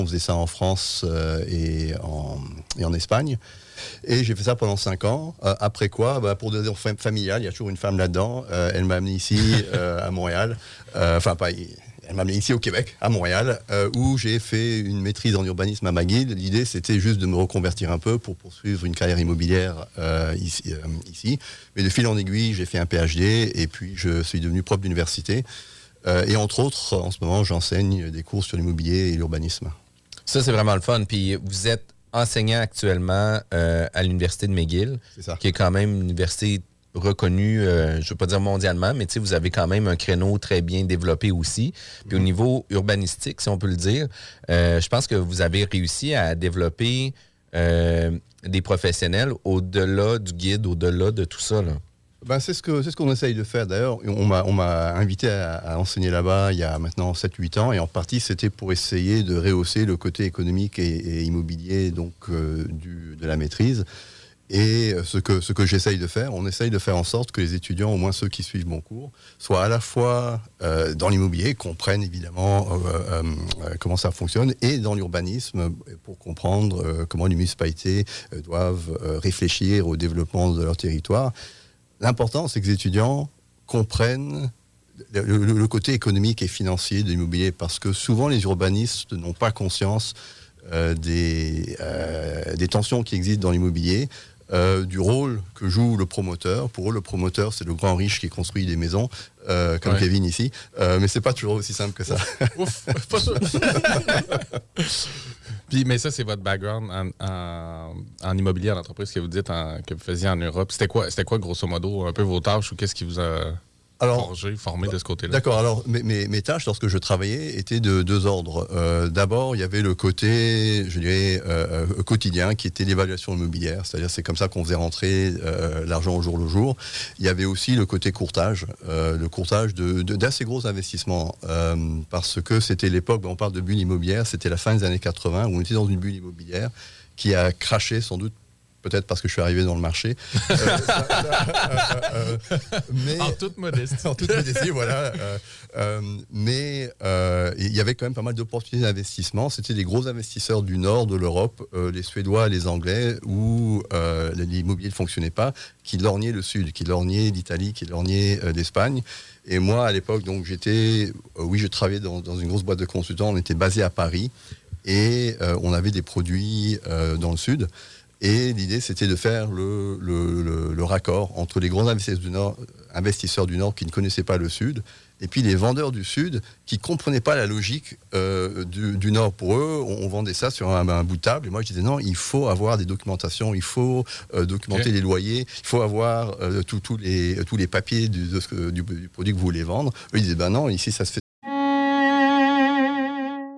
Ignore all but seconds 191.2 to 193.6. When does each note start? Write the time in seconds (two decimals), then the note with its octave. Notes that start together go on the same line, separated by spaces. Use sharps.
191.48 C#4